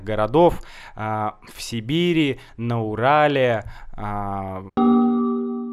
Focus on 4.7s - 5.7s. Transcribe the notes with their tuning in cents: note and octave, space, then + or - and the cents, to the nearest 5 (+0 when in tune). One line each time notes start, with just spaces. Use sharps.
A#3 +40 G4 +0 D6 -15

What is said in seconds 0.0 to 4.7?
городов а, в Сибири, на Урале, а,